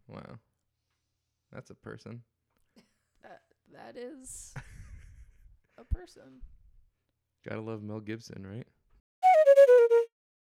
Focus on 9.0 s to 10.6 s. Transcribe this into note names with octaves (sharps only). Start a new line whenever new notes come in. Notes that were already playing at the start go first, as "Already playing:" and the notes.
F#5
D#5
C#5
C#5
B4
A#4
A#4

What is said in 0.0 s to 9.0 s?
Wow. That's a person. That that is a person. Gotta love Mel Gibson, right?